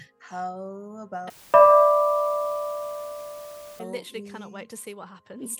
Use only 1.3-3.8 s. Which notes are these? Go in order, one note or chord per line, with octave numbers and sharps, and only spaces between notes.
D5 E5 B5 D6